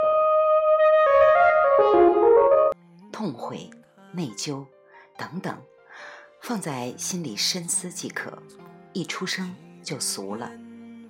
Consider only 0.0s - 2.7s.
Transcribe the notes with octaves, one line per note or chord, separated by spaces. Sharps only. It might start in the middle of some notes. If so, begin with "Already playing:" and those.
Already playing: D#5
D#5
D#5
C#5
D#5
F5
D#5
C#5
G#4
F4
G#4
A#4
C#5
D#5